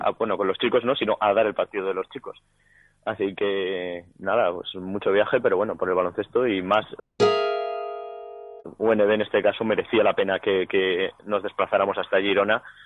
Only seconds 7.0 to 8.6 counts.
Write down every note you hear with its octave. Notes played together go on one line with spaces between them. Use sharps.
G#4 A#4 E5 F5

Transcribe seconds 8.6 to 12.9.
UNB en este caso merecía la pena que, que nos desplazáramos hasta Girona